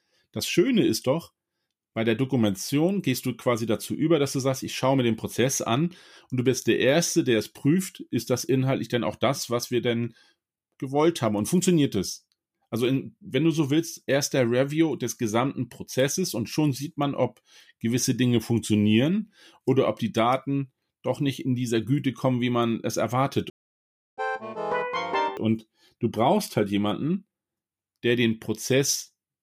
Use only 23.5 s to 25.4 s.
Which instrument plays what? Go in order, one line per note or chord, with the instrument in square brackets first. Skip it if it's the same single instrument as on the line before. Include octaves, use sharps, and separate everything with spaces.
[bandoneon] A4 C5 G5
A#2 A3
E3 G#3 A4
[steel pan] B4
[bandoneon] G2 F3 A#4 [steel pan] C6 C#6
[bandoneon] D4 D#4 A#4 [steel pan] G4 A5 C6